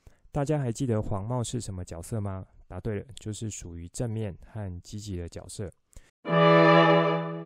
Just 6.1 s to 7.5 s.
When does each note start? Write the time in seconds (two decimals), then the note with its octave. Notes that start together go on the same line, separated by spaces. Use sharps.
6.28 E3 G#4 D5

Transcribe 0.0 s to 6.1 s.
大家还记得黄帽是什么角色吗？答对了，就是属于正面和积极的角色。